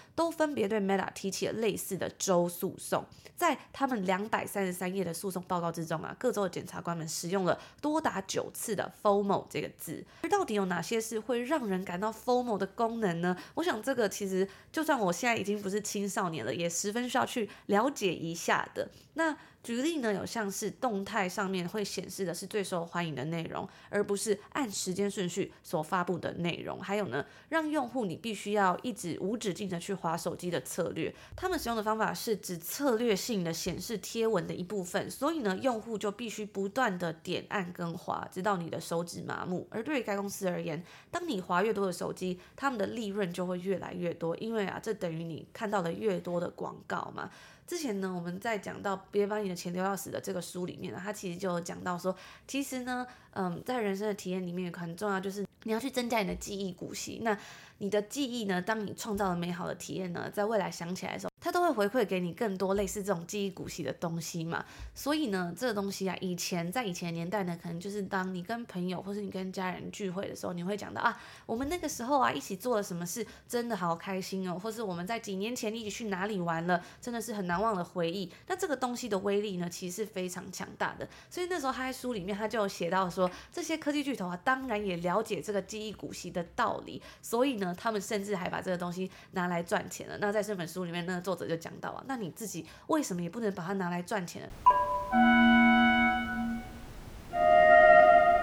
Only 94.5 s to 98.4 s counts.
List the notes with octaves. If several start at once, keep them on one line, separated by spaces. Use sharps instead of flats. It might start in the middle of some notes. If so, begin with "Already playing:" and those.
D5 B5
A#3 E4 F#5
D#5 F5